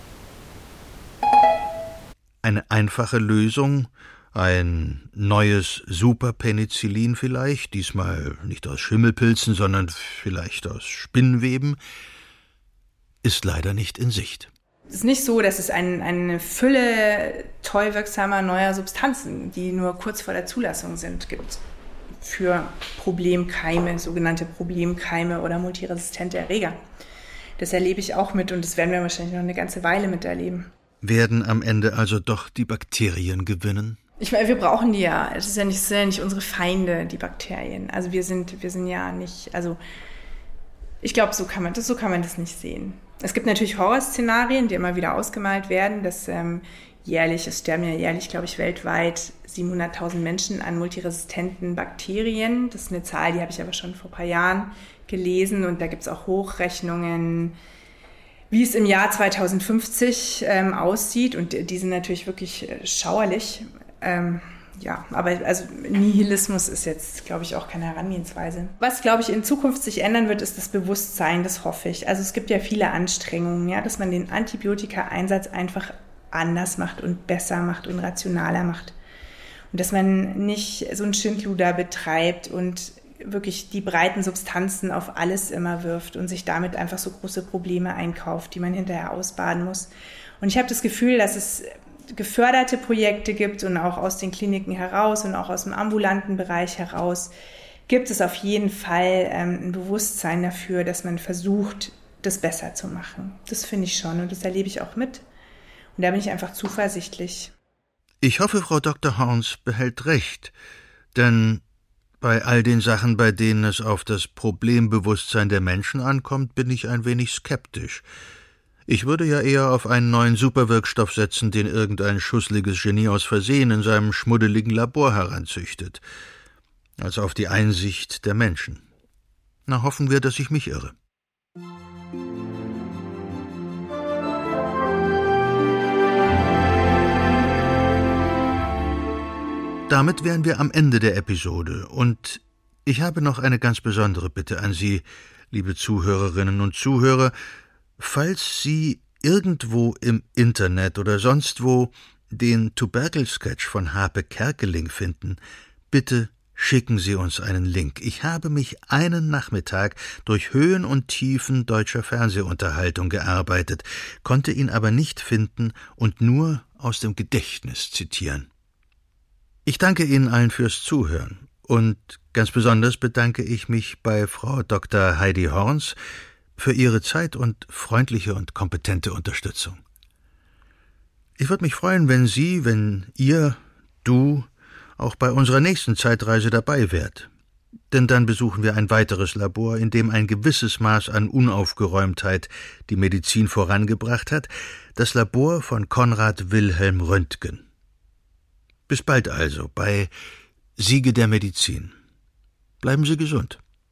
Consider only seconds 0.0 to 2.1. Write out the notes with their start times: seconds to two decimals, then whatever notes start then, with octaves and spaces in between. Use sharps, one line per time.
1.23 G#5
1.33 G#5
1.43 E5